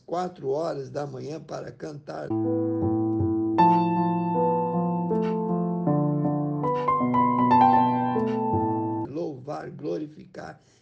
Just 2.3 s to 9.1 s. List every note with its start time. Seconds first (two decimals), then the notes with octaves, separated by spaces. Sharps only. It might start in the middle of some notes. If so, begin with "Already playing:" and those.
Already playing: A2
2.44 B3
2.82 A2
3.20 A2
3.58 F3 A5
3.96 F3
4.34 B3
4.73 F3
5.10 A3
5.49 F3
5.87 D3
6.24 D3
6.62 B3 B5
6.88 C6
7.00 B2
7.14 B5
7.39 B2 B5
7.51 A5
7.61 G5
7.73 B2 A5
8.15 A3
8.53 A2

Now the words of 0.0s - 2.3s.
quatro horas da manhã para cantar,